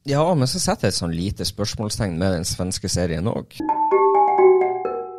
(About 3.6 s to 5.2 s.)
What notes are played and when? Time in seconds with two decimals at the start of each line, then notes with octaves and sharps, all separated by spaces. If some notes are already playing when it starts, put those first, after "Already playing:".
Already playing: D#4
3.69 A5
3.91 G4 A5
4.15 G#5
4.28 F#5
4.38 F#4 G5
4.61 F#5
4.85 A#4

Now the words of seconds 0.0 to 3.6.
Ja, men så setter jeg et sånn lite spørsmålstegn med den svenske serien òg.